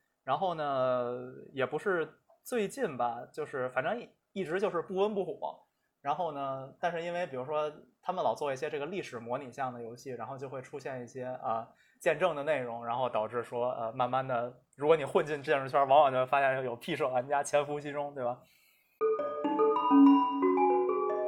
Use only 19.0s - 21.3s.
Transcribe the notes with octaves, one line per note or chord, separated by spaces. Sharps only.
A4
D5
D#4
A4
B5
C#4
B5
F#4
G#5
B4
G#4
D#5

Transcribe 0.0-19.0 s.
然后呢，也不是最近吧，就是反正一直就是不温不火。然后呢？但是因为比如说他们老做一些这个历史模拟项的游戏，然后就会出现一些啊 见证的内容，然后导致说呃慢慢的，如果你混进建筑圈，往往就会发现有 P 社玩家潜伏其中，对吧？